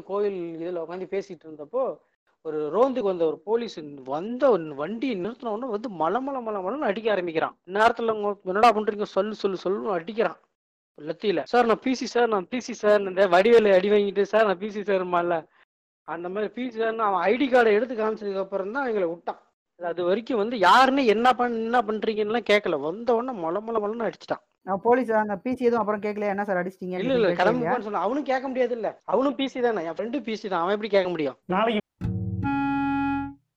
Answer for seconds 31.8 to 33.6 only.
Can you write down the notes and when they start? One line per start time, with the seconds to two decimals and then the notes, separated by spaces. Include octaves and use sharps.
32.01 A1 F#2
32.43 F1 D3 C#4